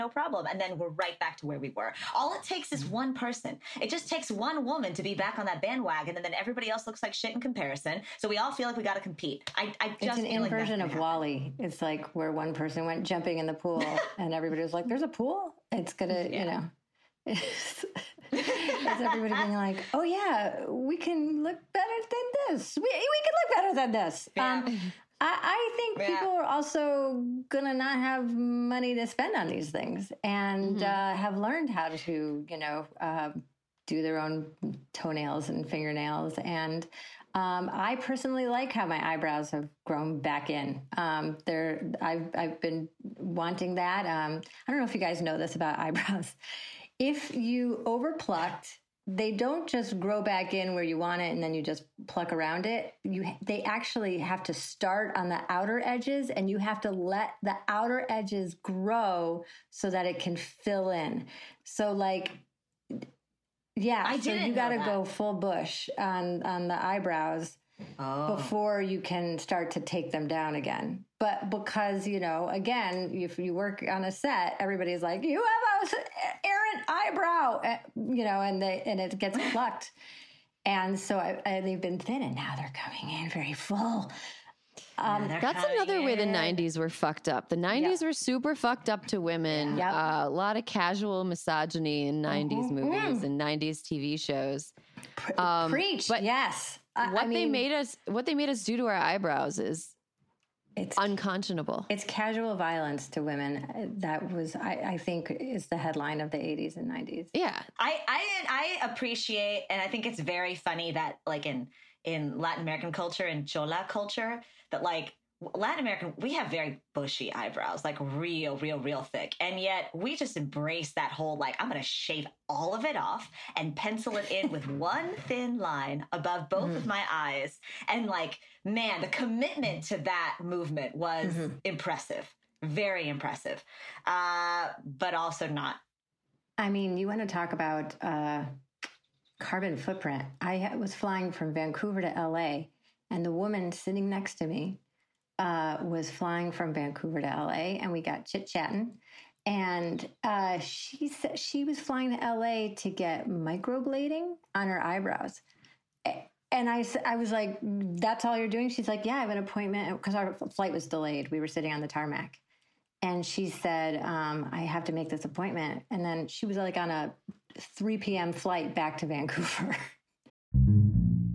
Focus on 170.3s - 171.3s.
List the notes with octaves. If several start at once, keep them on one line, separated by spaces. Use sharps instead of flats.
C2
G#2
A#1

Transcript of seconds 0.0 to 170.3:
No problem. And then we're right back to where we were. All it takes is one person. It just takes one woman to be back on that bandwagon, and then everybody else looks like shit in comparison. So we all feel like we got to compete. I, I just it's an inversion like of WALL-E. It's like where one person went jumping in the pool and everybody was like, "There's a pool." It's gonna, yeah. you know. It's, it's everybody being like, "Oh yeah, we can look better than this. We we can look better than this." Yeah. Um, I, I, think yeah. people are also gonna not have money to spend on these things, and mm-hmm. uh, have learned how to, you know, uh, do their own toenails and fingernails, and um, I personally like how my eyebrows have grown back in. Um, they're, I've, I've been wanting that. Um, I don't know if you guys know this about eyebrows. If you overplucked, they don't just grow back in where you want it and then you just pluck around it. You, they actually have to start on the outer edges and you have to let the outer edges grow so that it can fill in. So like yeah, I so you got to go full bush on on the eyebrows oh. before you can start to take them down again. But because you know, again, if you work on a set, everybody's like, "You have a errant eyebrow," eh, you know, and they and it gets plucked. And so I, I, they've been thin, and now they're coming in very full. Um, that's another way the 90s were fucked up. The 90s yep. were super fucked up to women. Yep. Uh, a lot of casual misogyny in 90s mm-hmm. movies and 90s TV shows. Um, Preach, but yes. what I mean, they made us what they made us do to our eyebrows is it's unconscionable. It's casual violence to women. That was, I, I, think, is the headline of the 80s and 90s. Yeah, I, I, I appreciate, and I think it's very funny that, like in in Latin American culture and Chola culture, that like Latin American, we have very bushy eyebrows, like real, real, real thick. And yet we just embrace that whole, like, I'm going to shave all of it off and pencil it in with one thin line above both mm-hmm. of my eyes. And like, man, the commitment to that movement was mm-hmm. impressive, very impressive, uh, but also not. I mean, you want to talk about uh, carbon footprint. I was flying from Vancouver to LA, and the woman sitting next to me, uh, was flying from Vancouver to LA, and we got chit chatting. And uh, she said she was flying to LA to get microblading on her eyebrows. And I, I was like, "That's all you're doing?" She's like, "Yeah, I have an appointment because our flight was delayed. We were sitting on the tarmac." And she said, um, "I have to make this appointment." And then she was like on a 3 p.m. flight back to Vancouver,